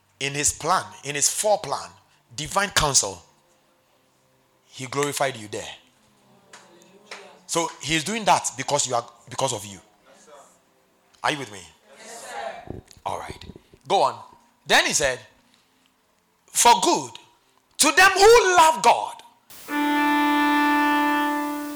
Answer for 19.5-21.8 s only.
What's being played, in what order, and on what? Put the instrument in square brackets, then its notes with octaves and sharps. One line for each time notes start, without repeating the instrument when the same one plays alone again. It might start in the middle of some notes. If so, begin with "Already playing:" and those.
[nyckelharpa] D4 E4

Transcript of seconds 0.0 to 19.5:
in his plan, in his foreplan, divine counsel, he glorified you there. So he's doing that because you are because of you. Are you with me? All right. Go on. Then he said, For good to them who love God